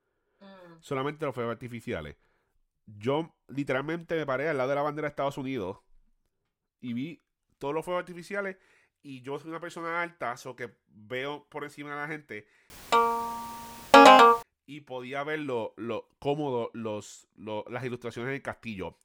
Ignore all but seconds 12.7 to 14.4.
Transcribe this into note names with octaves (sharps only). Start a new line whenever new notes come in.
A#3
A#3 C#4
G#3 C4
A#3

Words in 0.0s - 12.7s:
Mm. Solamente los fuegos artificiales. Yo literalmente me paré al lado de la bandera de Estados Unidos y vi todos los fuegos artificiales y yo soy una persona alta, so que veo por encima de la gente